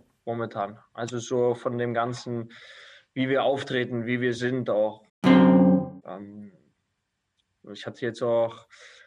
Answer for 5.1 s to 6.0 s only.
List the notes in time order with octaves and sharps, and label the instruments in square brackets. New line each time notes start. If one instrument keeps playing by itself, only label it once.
[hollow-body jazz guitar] F#2 D3 C4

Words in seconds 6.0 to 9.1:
Ähm, ich hatte jetzt auch